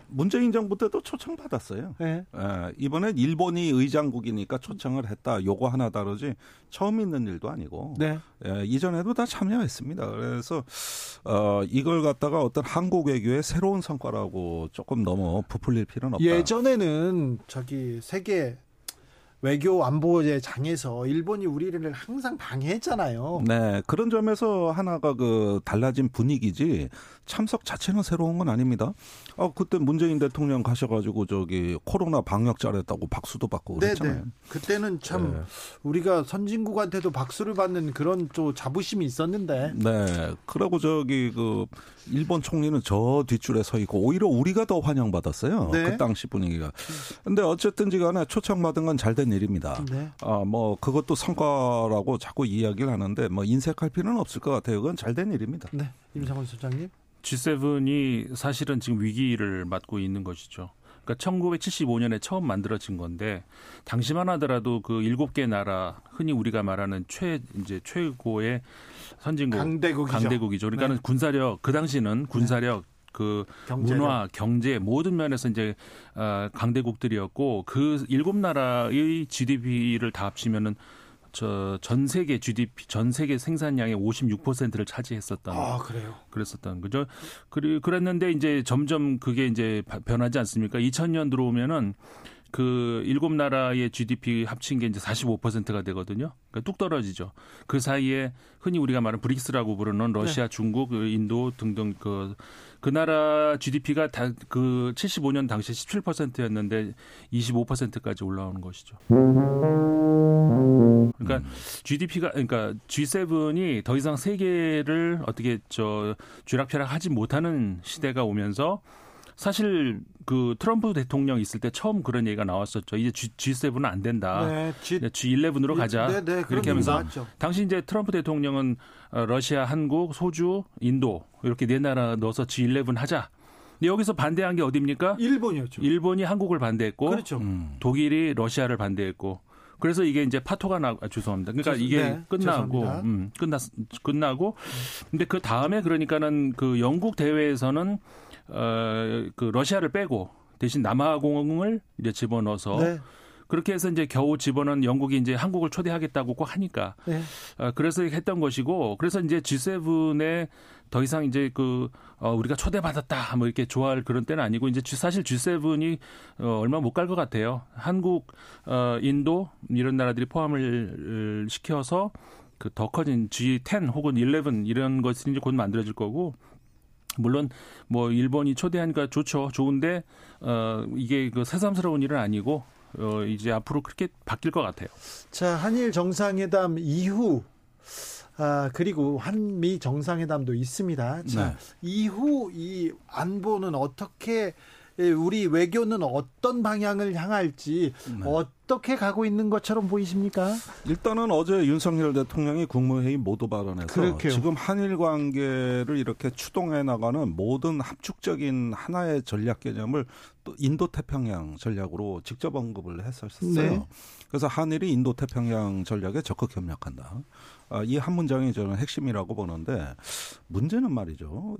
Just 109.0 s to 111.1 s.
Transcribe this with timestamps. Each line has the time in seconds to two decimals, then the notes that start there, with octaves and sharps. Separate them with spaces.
109.10 A#2
109.16 C3
109.35 C3
109.39 C#3
109.62 D#3
110.49 A#2
110.56 C3
110.79 A#2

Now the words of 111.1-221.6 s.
그러니까 음. GDP가 그러니까 G7이 더 이상 세계를 어떻게 저 쥐락펴락 하지 못하는 시대가 오면서 사실 그 트럼프 대통령 있을 때 처음 그런 얘기가 나왔었죠. 이제 G, G7은 안 된다. 네, G, G11으로 가자. 네, 네, 이렇게 하면서 나왔죠. 당시 이제 트럼프 대통령은 어, 러시아, 한국, 소주, 인도 이렇게 네 나라 넣어서 G11 하자. 근데 여기서 반대한 게 어디입니까? 일본이었죠. 일본이 한국을 반대했고 그렇죠. 음. 독일이 러시아를 반대했고 그래서 이게 이제 파토가 나 아, 죄송합니다. 그러니까 죄송, 이게 네, 끝나고 음, 끝났 끝나고 근데 그 다음에 그러니까는 그 영국 대회에서는 어그 러시아를 빼고 대신 남아공을 이제 집어넣어서 네. 그렇게 해서 이제 겨우 집어넣은 영국이 이제 한국을 초대하겠다고 꼭 하니까. 네. 어, 그래서 했던 것이고 그래서 이제 G7에 더 이상 이제 그, 어, 우리가 초대받았다 뭐 이렇게 좋아할 그런 때는 아니고 이제 사실 G7이 어, 얼마 못 갈 것 같아요. 한국, 어, 인도 이런 나라들이 포함을 시켜서 그 더 커진 G10 혹은 11 이런 것이 이제 곧 만들어질 거고 물론 뭐 일본이 초대하니까 좋죠. 좋은데 어 이게 그 새삼스러운 일은 아니고 어 이제 앞으로 그렇게 바뀔 것 같아요. 자, 한일 정상회담 이후 아, 그리고 한미 정상회담도 있습니다. 자, 네. 이후 이 안보는 어떻게 우리 외교는 어떤 방향을 향할지 네. 어 떻게 가고 있는 것처럼 보이십니까? 일단은 어제 윤석열 대통령이 국무회의 모두 발언에서 그렇게요. 지금 한일 관계를 이렇게 추동해 나가는 모든 합축적인 하나의 전략 개념을 또 인도 태평양 전략으로 직접 언급을 했었어요. 네. 그래서 한일이 인도 태평양 전략에 적극 협력한다. 아, 이한 문장이 저는 핵심이라고 보는데 문제는 말이죠.